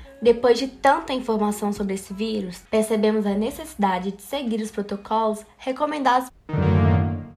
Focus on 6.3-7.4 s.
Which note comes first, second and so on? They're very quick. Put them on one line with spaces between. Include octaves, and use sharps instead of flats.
D#3 D3 F#2 A#3 A2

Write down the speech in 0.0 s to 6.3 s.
Depois de tanta informação sobre esse vírus, percebemos a necessidade de seguir os protocolos recomendados